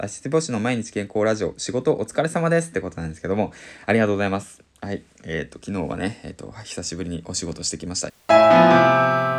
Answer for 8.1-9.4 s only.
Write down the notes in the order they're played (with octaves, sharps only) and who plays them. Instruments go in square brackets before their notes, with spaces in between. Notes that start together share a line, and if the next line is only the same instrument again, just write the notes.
[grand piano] A2 E5 G#5
F3 B3
C3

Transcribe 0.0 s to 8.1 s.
足つぼしの毎日健康ラジオ、仕事お疲れ様ですってことなんですけども、ありがとうございます。はい。えー、っと、昨日はね、えー、っと、久しぶりにお仕事してきました。